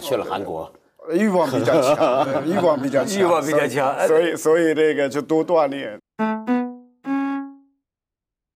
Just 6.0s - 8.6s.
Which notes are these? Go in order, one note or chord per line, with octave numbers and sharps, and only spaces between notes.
A3
B3
C#4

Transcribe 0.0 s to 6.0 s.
去了韩国，欲望比较强， 欲望比较强，欲望比较强。所以所以这个就多锻炼。